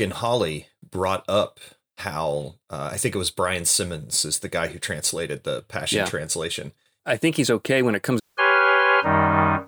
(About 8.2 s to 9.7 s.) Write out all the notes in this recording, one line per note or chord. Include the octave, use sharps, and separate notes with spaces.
G4 B4 C#5 G#5 C6 F6
F#2 D#3 G3 D#4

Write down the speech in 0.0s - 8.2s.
and Holly brought up how uh, I think it was Brian Simmons is the guy who translated the Passion yeah. translation. I think he's okay when it comes